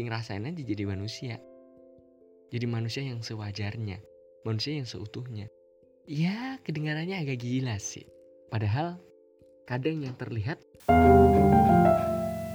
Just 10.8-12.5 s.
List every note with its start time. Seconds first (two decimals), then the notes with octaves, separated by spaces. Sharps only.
10.88 E2 F5
11.04 C3 G3
11.21 G2
11.37 D3 G3
11.52 A2 G5
11.69 F3 F5
11.85 E5